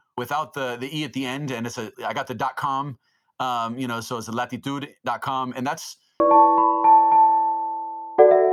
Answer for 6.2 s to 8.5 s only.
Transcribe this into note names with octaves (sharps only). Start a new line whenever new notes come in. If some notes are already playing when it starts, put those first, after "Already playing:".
Already playing: E4 B4 D5 C#6
A5
B5
A5
A5
F#4 A4 D5 F#5
E5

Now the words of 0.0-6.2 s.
without the the e at the end, and it's a I got the dot com, um, you know, so it's a latitud.com, and that's